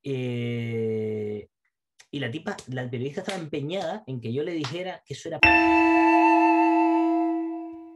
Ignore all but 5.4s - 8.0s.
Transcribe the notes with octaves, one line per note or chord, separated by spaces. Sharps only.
E4 F5 A5 A6 E7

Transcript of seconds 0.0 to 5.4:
Eh, y la tipa, la periodista estaba empeñada en que yo le dijera que eso era